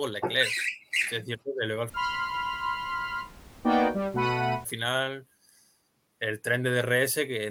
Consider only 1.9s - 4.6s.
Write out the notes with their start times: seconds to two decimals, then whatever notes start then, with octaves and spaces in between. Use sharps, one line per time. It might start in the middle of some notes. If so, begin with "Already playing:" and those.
1.94 B5 C6 F6
3.64 A#3 B3 D#4 F#4 D5 G5
3.95 G3
4.14 B2 A3 F#5 B5 D#7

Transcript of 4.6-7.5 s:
final el tren de DRS que